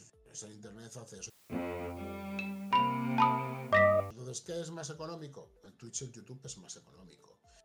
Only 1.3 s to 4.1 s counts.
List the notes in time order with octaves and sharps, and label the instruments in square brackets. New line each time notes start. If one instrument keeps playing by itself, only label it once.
[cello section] F2
G3
[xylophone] E7
[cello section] C3 A#3 [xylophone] B5 F7
[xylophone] A5 B5 D#6
[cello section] G2 [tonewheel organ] D#5 [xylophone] D6 A#6 B6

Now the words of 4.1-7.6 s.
Entonces, ¿qué es más económico? El Twitch y el YouTube es más económico.